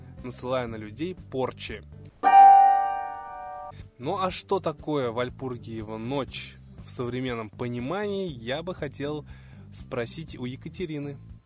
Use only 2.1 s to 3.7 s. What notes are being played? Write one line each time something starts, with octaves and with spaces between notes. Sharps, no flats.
D5 F#5 G5 A#5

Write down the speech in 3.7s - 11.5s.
Ну а что такое Вальпургиева ночь в современном понимании, я бы хотел спросить у Екатерины.